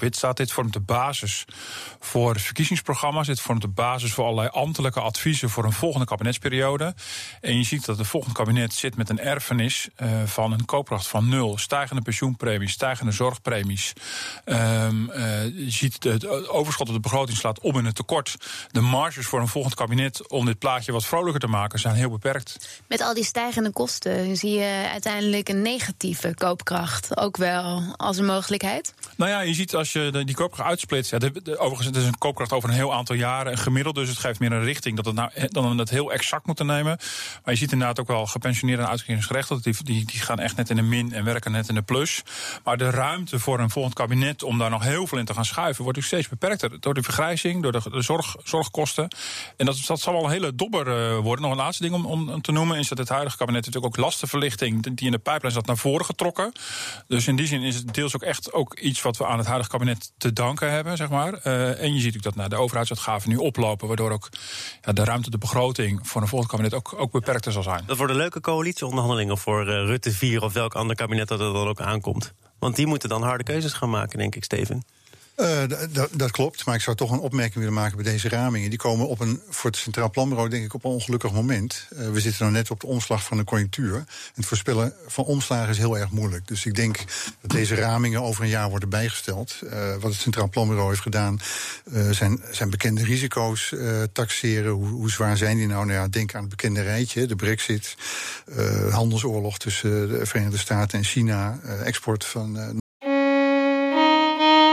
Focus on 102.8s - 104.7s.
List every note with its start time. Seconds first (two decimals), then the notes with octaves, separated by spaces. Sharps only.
103.05 C#4
103.93 D#4
104.39 D#4